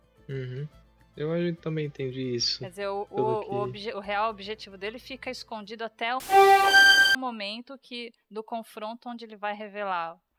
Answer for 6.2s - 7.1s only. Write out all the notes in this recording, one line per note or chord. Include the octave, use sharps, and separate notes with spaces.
G4
G6